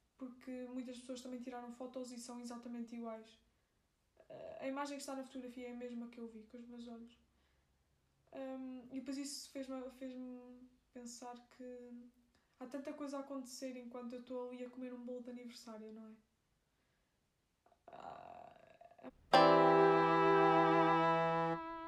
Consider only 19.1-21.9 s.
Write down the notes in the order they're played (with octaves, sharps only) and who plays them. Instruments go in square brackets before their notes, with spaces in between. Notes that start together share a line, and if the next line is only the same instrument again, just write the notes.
[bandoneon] E3 [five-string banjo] C4 D5 [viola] E4 [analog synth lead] G4